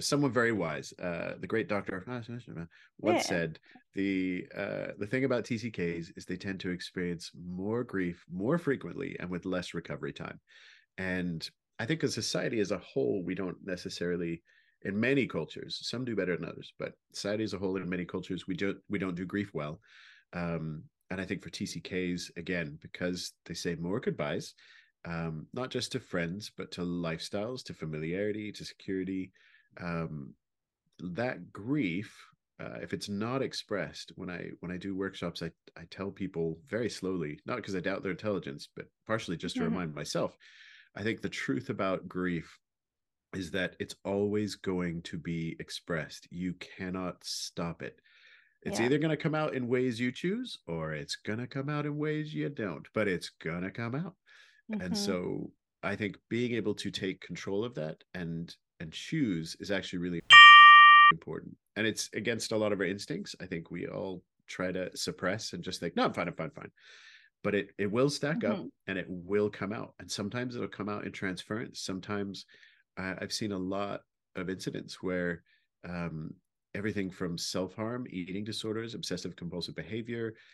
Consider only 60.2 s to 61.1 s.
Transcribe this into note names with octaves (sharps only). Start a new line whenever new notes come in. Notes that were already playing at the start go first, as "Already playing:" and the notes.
D6 A#6 D7 F7 G7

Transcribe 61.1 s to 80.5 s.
important. And it's against a lot of our instincts. I think we all try to suppress and just think, no, I'm fine, I'm fine, fine. But it it will stack mm-hmm. up and it will come out. And sometimes it'll come out in transference. Sometimes uh, I've seen a lot of incidents where um, everything from self-harm eating disorders obsessive compulsive behavior